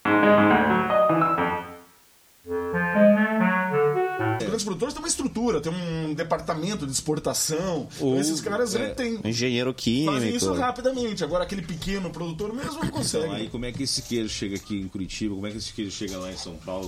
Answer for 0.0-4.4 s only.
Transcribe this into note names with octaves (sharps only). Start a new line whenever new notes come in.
G#2
G#3
G#2
D2
F#3
D#5
E3
E6
F2
F2
F3
G#3
A3
F#3
D3
F#4
A2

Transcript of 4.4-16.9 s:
É. Os grandes produtores têm uma estrutura, tem um departamento de exportação. Ou, então, esses caras é. têm engenheiro químico. Fazem isso rapidamente. Agora aquele pequeno produtor mesmo não consegue. Então, aí como é que esse queijo chega aqui em Curitiba? Como é que esse queijo chega lá em São Paulo?